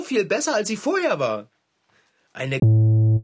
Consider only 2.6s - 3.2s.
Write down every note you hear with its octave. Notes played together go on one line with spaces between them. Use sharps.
A2